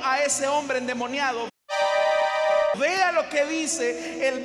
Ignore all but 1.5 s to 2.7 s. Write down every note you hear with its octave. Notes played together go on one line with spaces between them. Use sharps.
D5 D#5 G5 A#5 B5 D6